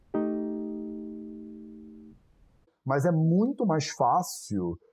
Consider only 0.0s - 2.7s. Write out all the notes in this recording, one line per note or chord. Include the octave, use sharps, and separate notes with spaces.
A3 D#4 G4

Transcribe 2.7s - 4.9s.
mas é muito mais fácil